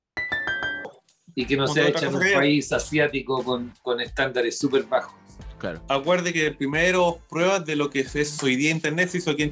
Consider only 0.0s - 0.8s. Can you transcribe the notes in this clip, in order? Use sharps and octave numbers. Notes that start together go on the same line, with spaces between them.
B6
A6
G6
G6